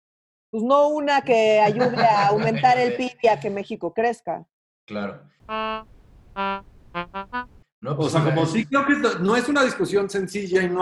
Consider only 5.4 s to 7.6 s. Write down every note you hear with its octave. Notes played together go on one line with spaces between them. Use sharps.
A3
G3
F3
G3
B3